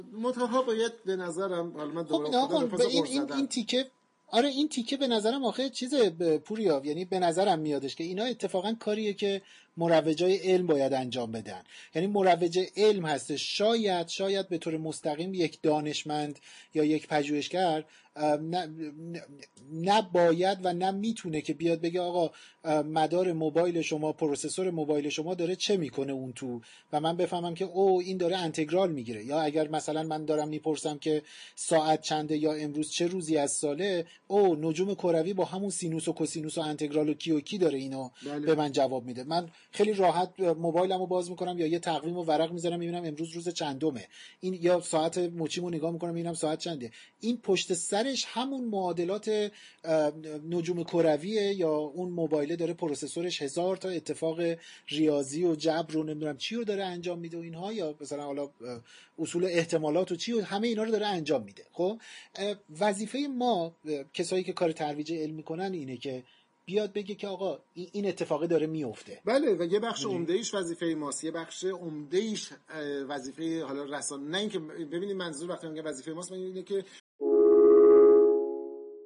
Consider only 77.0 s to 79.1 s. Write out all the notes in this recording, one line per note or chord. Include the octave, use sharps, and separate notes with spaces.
C#4 E4 F4 G#4